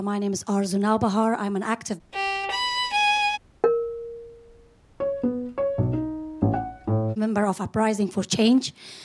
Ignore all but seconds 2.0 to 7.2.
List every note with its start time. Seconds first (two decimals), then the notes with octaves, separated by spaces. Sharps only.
2.14 G4
2.51 B5
2.93 G#5
3.64 A#4
5.00 C#5
5.23 B3
5.58 C#5
5.78 B1
5.93 D#4
6.42 A1
6.54 F#5
6.87 A2